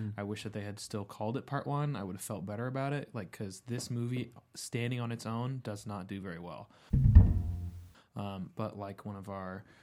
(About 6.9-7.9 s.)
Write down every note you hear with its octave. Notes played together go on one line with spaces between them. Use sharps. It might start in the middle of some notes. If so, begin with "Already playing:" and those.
C3
G#2
F2
F2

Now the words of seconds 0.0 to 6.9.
I wish that they had still called it Part One. I would have felt better about it. Like because this movie standing on its own does not do very well.